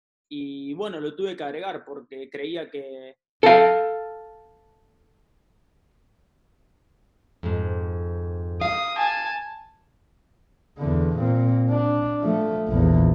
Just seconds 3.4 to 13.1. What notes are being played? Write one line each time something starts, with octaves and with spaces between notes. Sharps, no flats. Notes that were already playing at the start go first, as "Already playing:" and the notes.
A4 F5
F2 G#2
F5 D#6
G#5 A5
E2 D3
A#2 C4
D4
F3 A3
A#1 E2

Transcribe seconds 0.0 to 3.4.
Y bueno, lo tuve que agregar porque creía que,